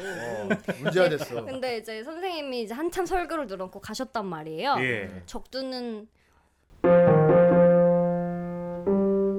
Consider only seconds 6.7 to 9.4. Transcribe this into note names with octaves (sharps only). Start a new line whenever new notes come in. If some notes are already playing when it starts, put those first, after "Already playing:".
F3
D#3
F3
F3
G3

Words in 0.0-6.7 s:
어. 문제가 됐어. 근데 이제 선생님이 이제 한참 설교를 들었고 가셨단 말이에요. 예. 적두는